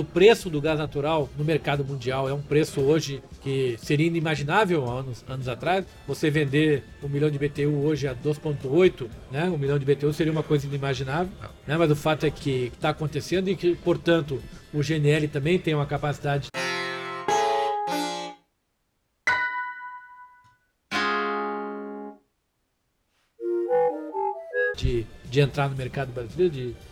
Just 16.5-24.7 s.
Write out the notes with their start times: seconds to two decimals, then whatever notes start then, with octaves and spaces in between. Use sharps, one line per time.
16.54 C3 F3
17.28 A2 A3 G#4
17.87 F3 D4
19.27 B5 F#6 A#6 B6
20.91 G#3 C#4 F4 F#4 G#4
23.41 F4 A#4
23.68 B4 G5 G#5
23.91 D#4 A#4 D5
24.13 G4 G#5 A5
24.33 E5
24.53 G#4 B4 G#6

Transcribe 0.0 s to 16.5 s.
o preço do gás natural no mercado mundial é um preço hoje que seria inimaginável há anos, anos atrás. Você vender um milhão de BTU hoje a 2,8, né? Um milhão de BTU seria uma coisa inimaginável, né? Mas o fato é que está acontecendo e que, portanto, o GNL também tem uma capacidade